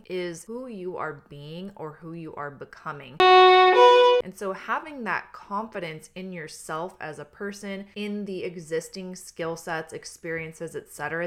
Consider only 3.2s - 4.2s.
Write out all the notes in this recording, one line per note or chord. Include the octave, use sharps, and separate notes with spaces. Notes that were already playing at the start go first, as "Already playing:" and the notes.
Already playing: F#4
B4